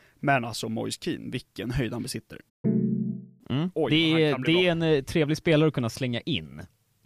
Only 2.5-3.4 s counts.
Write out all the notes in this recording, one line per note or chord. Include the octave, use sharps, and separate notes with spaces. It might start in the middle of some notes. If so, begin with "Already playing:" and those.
C3 D#3 F#3 G#3 A3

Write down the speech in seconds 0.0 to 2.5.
Men alltså Moise Keane, vilken höjd han besitter.